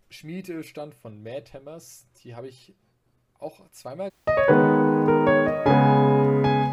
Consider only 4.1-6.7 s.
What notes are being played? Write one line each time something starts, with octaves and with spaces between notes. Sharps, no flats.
D#5
C#5
D#3 G#3 B3 B4
A#4
C#5
D#5
C#3 G#3 B3 G#5
G#5